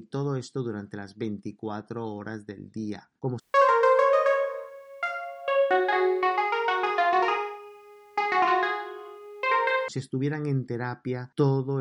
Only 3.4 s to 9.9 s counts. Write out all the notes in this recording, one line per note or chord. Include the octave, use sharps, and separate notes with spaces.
C#5
C5
A#4
C5
C#5
D#5
C#5
F5
C#5
F#4
G#4
F#4
F#4
G#4
A#4
F#4
G#4
F4
F#4
A#4
G#4
G#4
F#4
F4
F#4
G#4
C5
A#4
C5